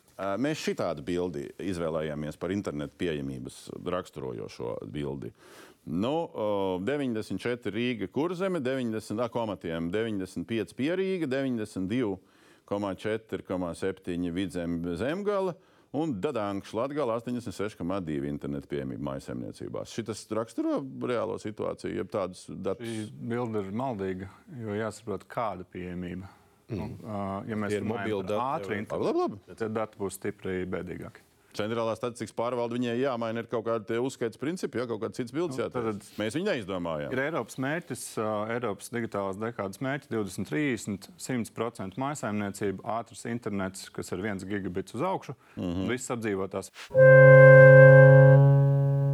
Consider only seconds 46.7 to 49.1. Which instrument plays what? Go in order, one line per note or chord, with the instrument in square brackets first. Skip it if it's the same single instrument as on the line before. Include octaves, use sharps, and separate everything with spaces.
[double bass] C#3 [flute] C5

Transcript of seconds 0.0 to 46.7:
Uh, mēs šitādu bildi izvēlējāmies par internetu pieejamības raksturojošo bildi. Nu, uh, 94 Rīga kurzeme, 90 ah, komatiem, 95 pierīga, 92,4,7 vidzem zemgala. Un Dadankšs Latvijā 86,2 internetu pieejamība mājasemniecībās. Šis raksturo reālo situāciju, jeb tādus Šī datus. bilde ir maldīga, jo jāsaprot, kāda pieejamība. Mm. Nu, uh, ja mēs runājam par dati, ātru jau. internetu, Labi, labi. tad dati būs stipri bēdīgāki. Centrālā statistikas pārvalde viņai jāmaina ir kaut kādi uzskaits principi, ja kaut kāds cits bildes Nu, jāatrod. tad- Mēs viņu neizdomājām. Ir Eiropas mērķis, Eiropas digitālās dekādas mērķis 2030, 100% maisaimniecība, ātrs internets, kas ir 1 gigabits uz augšu, mm -hmm. visas apdzīvotās